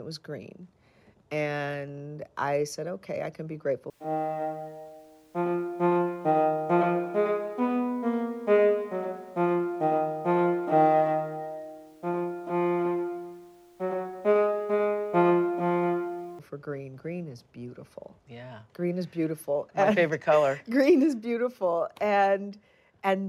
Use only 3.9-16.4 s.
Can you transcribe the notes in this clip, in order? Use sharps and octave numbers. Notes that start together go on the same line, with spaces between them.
D#3
F3
F3
D#3
F3
G#3
B3
A#3
G#3
F#3
F3
D#3
F3
D#3
F3
F3
F#3
G#3
G#3
F3
F3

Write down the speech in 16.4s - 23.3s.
for green. Green is beautiful. Yeah. Green is beautiful. My favorite color. green is beautiful. And and